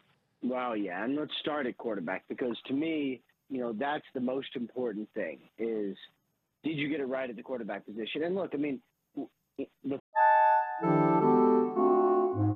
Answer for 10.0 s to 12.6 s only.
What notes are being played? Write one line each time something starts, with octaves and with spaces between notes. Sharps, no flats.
D#5 F#5 G#5 A5
D#3 F3 D4 E4 G4 A4
G#3 B3 F#4 G4 A4
A3 C4 D4 F4 F#4
G#2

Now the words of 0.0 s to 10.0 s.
Well, yeah, and let's start at quarterback because to me, you know, that's the most important thing. Is did you get it right at the quarterback position? And look, I mean, the